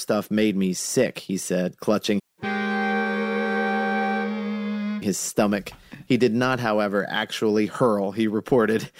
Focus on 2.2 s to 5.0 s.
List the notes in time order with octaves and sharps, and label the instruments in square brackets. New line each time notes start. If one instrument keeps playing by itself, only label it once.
[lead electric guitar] G#3 [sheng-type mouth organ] G4 G5 [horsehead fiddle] A#4 C#5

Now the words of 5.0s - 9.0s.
his stomach. He did not, however, actually hurl, he reported.